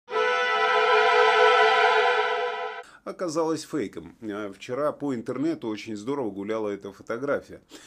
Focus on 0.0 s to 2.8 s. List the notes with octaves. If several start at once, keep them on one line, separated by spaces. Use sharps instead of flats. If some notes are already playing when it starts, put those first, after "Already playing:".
A4 B4 F5 G5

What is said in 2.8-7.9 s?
оказалась фейком. А вчера по интернету очень здорово гуляла эта фотография.